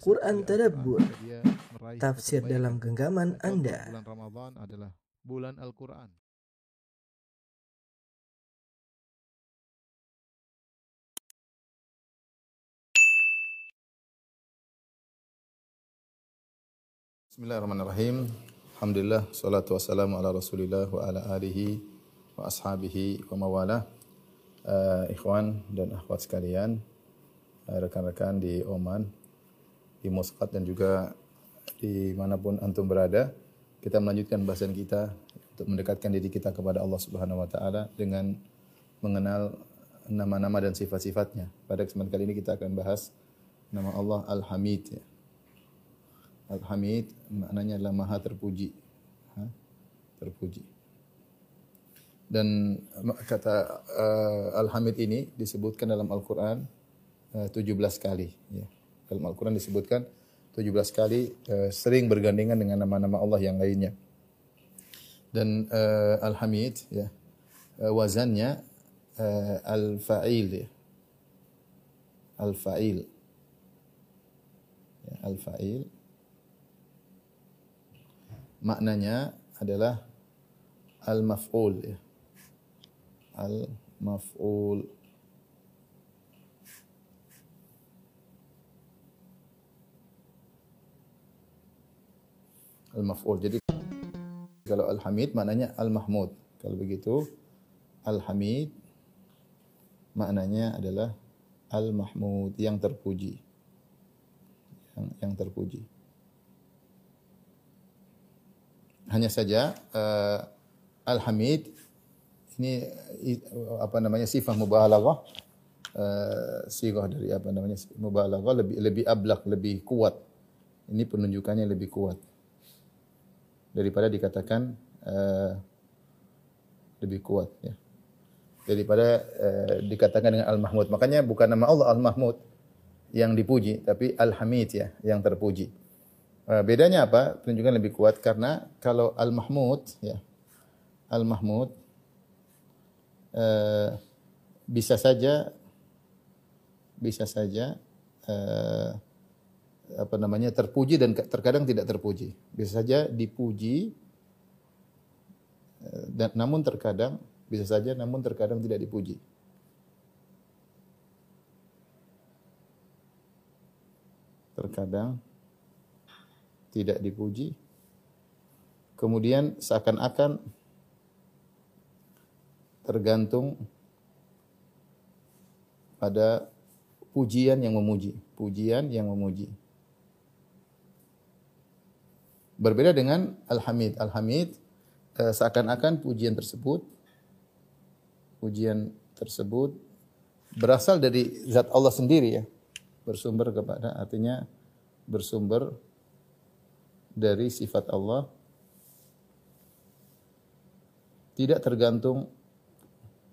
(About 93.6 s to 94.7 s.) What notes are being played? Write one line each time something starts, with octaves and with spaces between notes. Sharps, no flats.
D#3
F#3
C#4
F3
F3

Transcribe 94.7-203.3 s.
kalau al-hamid maknanya al-mahmud. Kalau begitu al-hamid maknanya adalah al-mahmud yang terpuji. Yang, yang terpuji. Hanya saja uh, Al-Hamid ini apa namanya sifat mubalaghah uh, sifat dari apa namanya mubalaghah lebih lebih ablak, lebih kuat. Ini penunjukannya lebih kuat daripada dikatakan uh, lebih kuat ya. Daripada uh, dikatakan dengan Al-Mahmud. Makanya bukan nama Allah Al-Mahmud yang dipuji, tapi Al-Hamid ya, yang terpuji. Uh, bedanya apa? Penunjukan lebih kuat karena kalau Al-Mahmud ya. Al-Mahmud uh, bisa saja bisa saja uh, apa namanya terpuji dan terkadang tidak terpuji. Bisa saja dipuji uh, dan namun terkadang bisa saja namun terkadang tidak dipuji. Terkadang tidak dipuji. Kemudian seakan-akan tergantung pada pujian yang memuji, pujian yang memuji. Berbeda dengan Al-Hamid. Al-Hamid eh, seakan-akan pujian tersebut pujian tersebut berasal dari zat Allah sendiri ya. Bersumber kepada artinya bersumber dari sifat Allah tidak tergantung